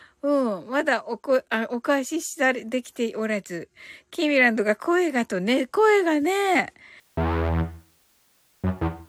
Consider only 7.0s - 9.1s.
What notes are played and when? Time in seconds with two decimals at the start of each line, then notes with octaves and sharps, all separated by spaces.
7.17 E2
8.64 F#2
8.81 E2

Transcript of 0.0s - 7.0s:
う。うん。まだおこ、あ、お返ししたできておらず。キミランドが声がとね、声がね。